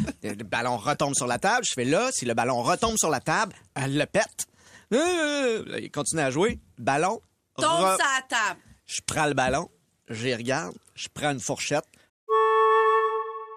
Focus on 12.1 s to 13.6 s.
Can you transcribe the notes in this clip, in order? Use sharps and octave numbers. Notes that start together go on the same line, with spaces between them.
A4 C#6